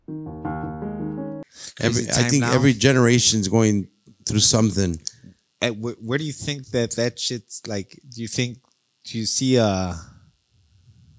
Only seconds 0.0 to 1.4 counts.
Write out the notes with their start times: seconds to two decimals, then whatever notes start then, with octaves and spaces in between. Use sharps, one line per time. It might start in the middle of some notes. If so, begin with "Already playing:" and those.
0.08 D#3
0.26 D#2
0.45 D#2
0.63 D#2
0.82 G#3
1.00 D#3
1.17 C#4